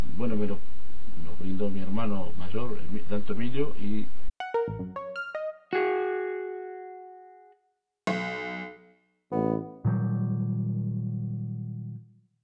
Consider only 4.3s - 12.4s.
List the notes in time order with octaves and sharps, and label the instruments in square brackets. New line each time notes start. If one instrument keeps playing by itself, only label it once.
[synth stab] F#5
A#4
A1
F#2
C#5
F6
D#5
[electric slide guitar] F#4 G#4
[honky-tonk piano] B1
[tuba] A1 [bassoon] B3
[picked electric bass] A#2 D#3 F#3 G3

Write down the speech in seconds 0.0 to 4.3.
bueno me lo brindó mi hermano mayor tanto Emilio y,